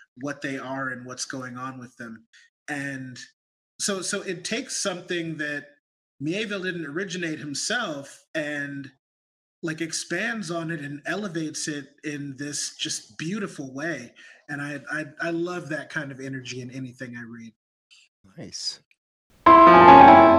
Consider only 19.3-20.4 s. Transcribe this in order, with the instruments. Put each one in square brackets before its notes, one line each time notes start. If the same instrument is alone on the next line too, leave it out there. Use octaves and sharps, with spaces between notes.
[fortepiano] E4 [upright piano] C6
[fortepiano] F3
[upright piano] G#5
A5
[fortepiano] C#4 [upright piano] G#5
[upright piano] G5
[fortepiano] E4